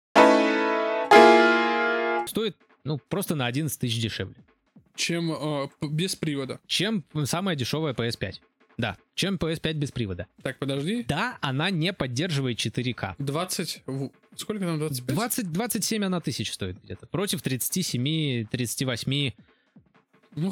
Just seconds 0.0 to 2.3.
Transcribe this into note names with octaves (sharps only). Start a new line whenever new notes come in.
A3 C#4 D#4 E4 A4 B4
A#3 E4 F4 G#4